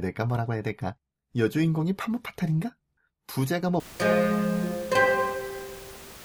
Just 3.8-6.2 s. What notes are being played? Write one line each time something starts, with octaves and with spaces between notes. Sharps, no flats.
F3 G#3
G4 C5